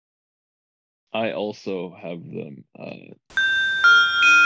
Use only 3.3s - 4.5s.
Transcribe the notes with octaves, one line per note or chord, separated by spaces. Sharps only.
G6
F6
D#7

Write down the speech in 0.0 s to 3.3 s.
I also have them uh,